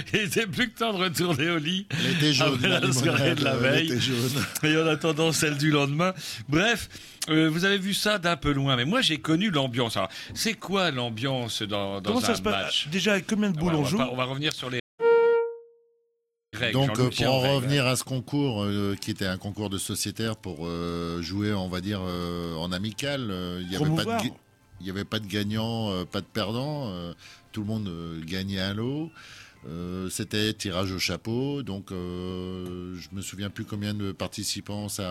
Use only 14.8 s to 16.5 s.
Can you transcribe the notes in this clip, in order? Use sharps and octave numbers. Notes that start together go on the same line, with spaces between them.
A#4